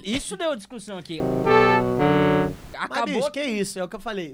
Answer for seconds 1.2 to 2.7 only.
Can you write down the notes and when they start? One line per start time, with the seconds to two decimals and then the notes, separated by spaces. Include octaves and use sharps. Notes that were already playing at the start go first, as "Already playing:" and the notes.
Already playing: C3 D#3 F#3
1.46 B2 F#3 G4 A4
1.97 F#2 D3 F#3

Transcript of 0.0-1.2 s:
Isso deu discussão aqui.